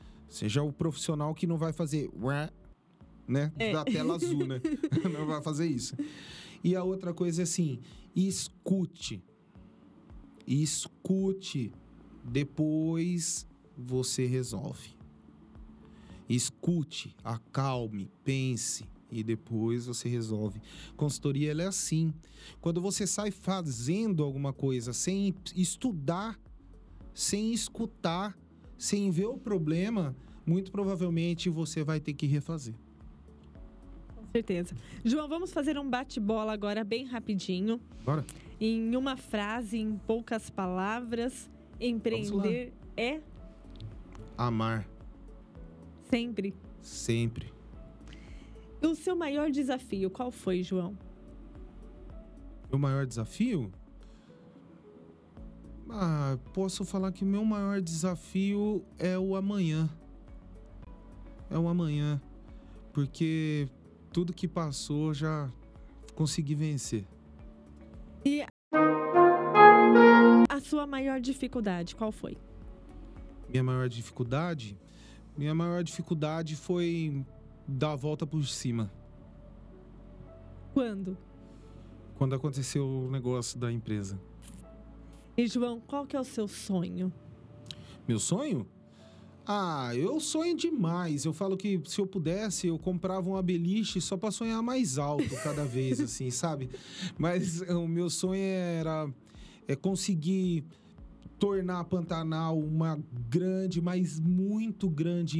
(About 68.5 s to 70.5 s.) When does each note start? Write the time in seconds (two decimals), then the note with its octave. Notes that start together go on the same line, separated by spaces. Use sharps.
68.73 C3 D#3 C4 D#4
69.14 C3 D#3 C4 F4
69.55 A#2 F3 A#3 G#4
69.95 A#2 F3 A#3 A#4